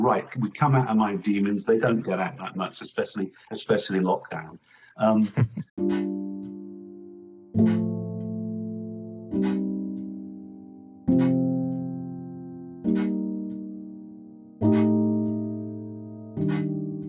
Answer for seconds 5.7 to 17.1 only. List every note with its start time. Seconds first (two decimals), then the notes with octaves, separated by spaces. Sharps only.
5.78 G3 D4 F4
7.54 A2 F3 A3
9.31 G3 C4 D#4
11.08 C3 F3 C4
12.84 G3 A#3 D#4
14.61 A2 A3 D#4 G4
16.37 D#3 G3 D4 G4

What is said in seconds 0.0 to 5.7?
right, we come out of my demons. They don't get out that much, especially especially lockdown. Um,